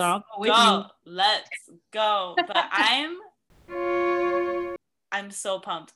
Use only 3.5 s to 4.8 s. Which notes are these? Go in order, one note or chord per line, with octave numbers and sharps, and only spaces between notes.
F4 C#5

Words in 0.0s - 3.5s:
are. I'll go go. Let's go. But I'm